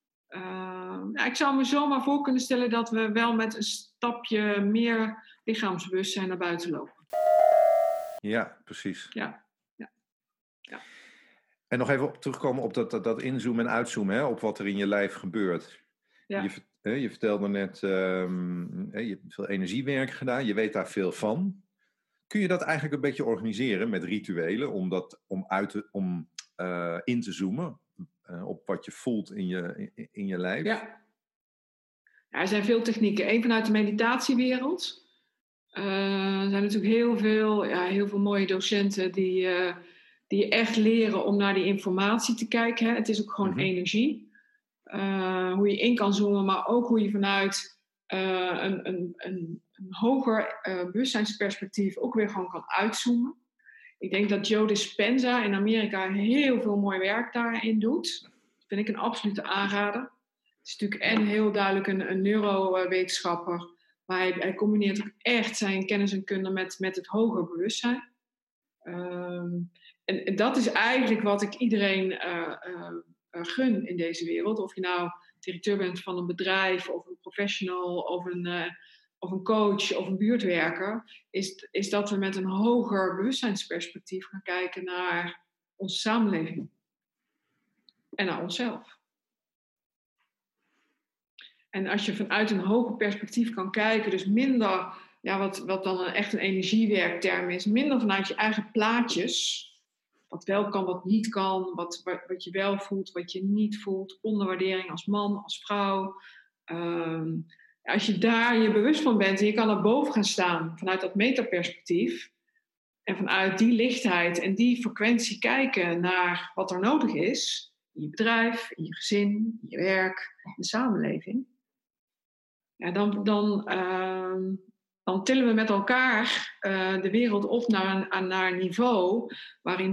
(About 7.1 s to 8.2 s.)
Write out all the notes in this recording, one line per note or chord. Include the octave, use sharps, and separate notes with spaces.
D#5 F5
D#5 F5
E5 F#5
D5 E5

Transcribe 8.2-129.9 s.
Ja, precies. Ja. ja. ja. En nog even op terugkomen op dat, dat, dat inzoomen en uitzoomen, hè, op wat er in je lijf gebeurt. Ja. Je, je vertelde net, um, je hebt veel energiewerk gedaan, je weet daar veel van. Kun je dat eigenlijk een beetje organiseren met rituelen om, dat, om, uit te, om uh, in te zoomen uh, op wat je voelt in je, in, in je lijf? Ja. ja. er zijn veel technieken. Eén vanuit de meditatiewereld. Uh, er zijn natuurlijk heel veel, ja, heel veel mooie docenten die, die echt leren om naar die informatie te kijken. Hè. Het is ook gewoon mm -hmm. energie. Hoe je in kan zoomen, maar ook hoe je vanuit uh, een, een, een, een, hoger uh, bewustzijnsperspectief ook weer gewoon kan uitzoomen. Ik denk dat Joe Dispenza in Amerika heel veel mooi werk daarin doet. Dat vind ik een absolute aanrader. Het is natuurlijk en heel duidelijk een, een neurowetenschapper, maar hij, hij, combineert ook echt zijn kennis en kunde met, met het hoger bewustzijn. Um, en dat is eigenlijk wat ik iedereen gun in deze wereld. Of je nou directeur bent van een bedrijf of een professional of een, uh, of een coach of een buurtwerker, is, is dat we met een hoger bewustzijnsperspectief gaan kijken naar onze samenleving en naar onszelf. En als je vanuit een hoger perspectief kan kijken, dus minder, ja, wat, wat dan echt een energiewerkterm is, minder vanuit je eigen plaatjes, wat wel kan, wat niet kan, wat, wat je wel voelt, wat je niet voelt, onderwaardering als man, als vrouw. Ehm, als je daar je bewust van bent en je kan er boven gaan staan vanuit dat metaperspectief. En vanuit die lichtheid en die frequentie kijken naar wat er nodig is in je bedrijf, in je gezin, in je werk, in de samenleving, ja, dan, dan, uh, dan tillen we met elkaar uh, de wereld op naar een, naar een niveau waarin